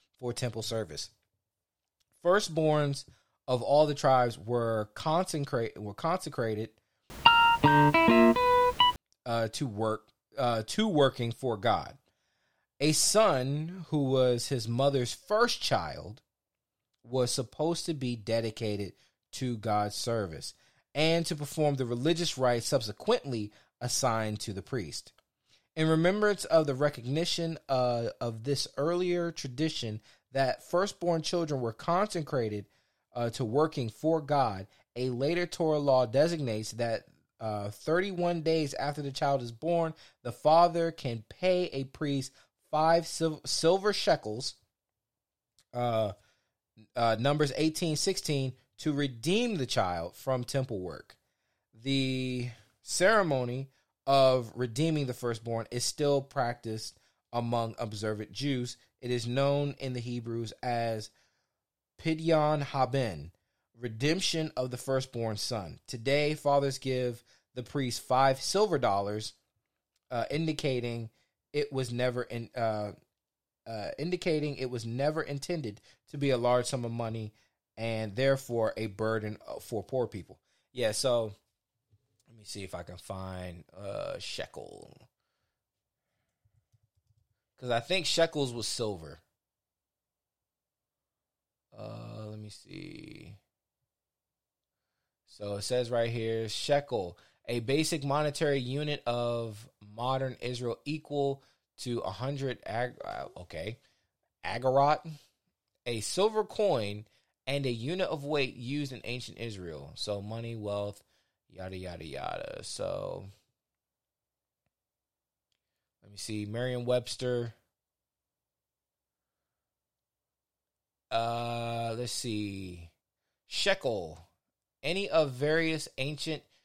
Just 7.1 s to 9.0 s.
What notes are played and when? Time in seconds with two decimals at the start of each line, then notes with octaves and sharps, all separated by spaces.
7.26 A#5 E6 F6
7.64 D3 A#5 G6
7.94 E4
8.08 A#3 F4 E5
8.36 B4
8.80 B5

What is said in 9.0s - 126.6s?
uh, to work uh, to working for God. A son who was his mother's first child was supposed to be dedicated to God's service and to perform the religious rites subsequently assigned to the priest. In remembrance of the recognition uh, of this earlier tradition that firstborn children were consecrated uh, to working for God, a later Torah law designates that uh, 31 days after the child is born, the father can pay a priest five sil- silver shekels, uh, uh, Numbers 18, 16, to redeem the child from temple work. The ceremony of redeeming the firstborn is still practiced among observant Jews. It is known in the Hebrews as Pidyon Haben, redemption of the firstborn son. Today, fathers give the priest five silver dollars, uh, indicating it was never in, uh, uh, indicating it was never intended to be a large sum of money and therefore a burden for poor people. Yeah, so let me see if I can find uh shekel. Cuz I think shekels was silver. Uh let me see. So it says right here shekel, a basic monetary unit of modern Israel equal to 100 ag uh, okay, agorot, a silver coin and a unit of weight used in ancient Israel. So money, wealth, yada yada yada. So let me see. Merriam-Webster. Uh, let's see. Shekel. Any of various ancient